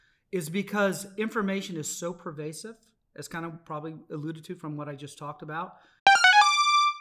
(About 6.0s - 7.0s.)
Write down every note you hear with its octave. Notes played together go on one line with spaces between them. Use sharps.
G5
F6
F#5
G#5
D6